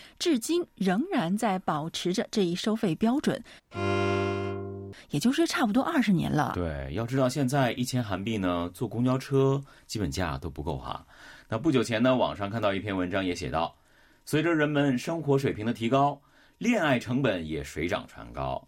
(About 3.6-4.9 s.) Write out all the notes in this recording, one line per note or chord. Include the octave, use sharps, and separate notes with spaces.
G2 F4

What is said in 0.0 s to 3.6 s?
至今仍然在保持着这一收费标准，